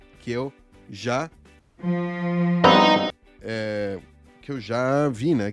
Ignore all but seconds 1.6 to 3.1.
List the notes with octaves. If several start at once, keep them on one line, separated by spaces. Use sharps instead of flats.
F3
G2 B3 C4 D#5 A#5